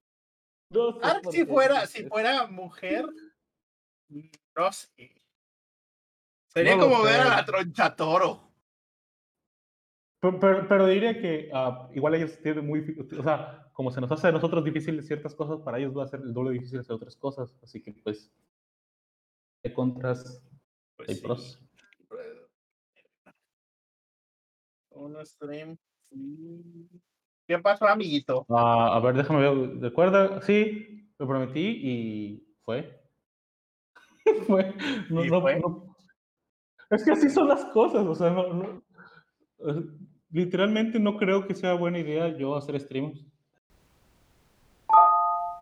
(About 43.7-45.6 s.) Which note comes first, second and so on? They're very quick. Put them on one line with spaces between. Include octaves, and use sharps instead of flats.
A5 D#6 F5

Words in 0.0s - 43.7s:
No si fuera, si fuera mujer, no sé. Sería como ver a la troncha toro. Pero, diría que uh, igual ellos tienen muy, o sea, como se nos hace a nosotros difícil ciertas cosas, para ellos va a ser el doble difícil hacer otras cosas. Así que pues, de contras, pues hay pros. Un stream. ¿Qué pasó, amiguito? Uh, a ver, déjame ver. ¿Recuerda? Sí, lo prometí y fue. fue. No, no, fue? no, es que así son las cosas, o sea, no, no literalmente no creo que sea buena idea yo hacer streams.